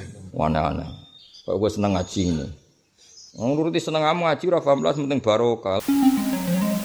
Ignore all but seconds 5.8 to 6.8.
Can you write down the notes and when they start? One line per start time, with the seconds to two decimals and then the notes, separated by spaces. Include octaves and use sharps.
5.88 C#4
6.02 C4
6.17 G#3
6.33 F#3
6.47 F3
6.54 F#3
6.62 G#3